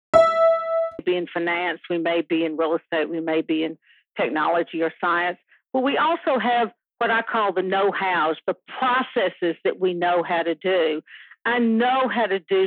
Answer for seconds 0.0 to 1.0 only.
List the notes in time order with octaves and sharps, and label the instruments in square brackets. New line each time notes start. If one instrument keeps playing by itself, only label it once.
[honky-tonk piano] E5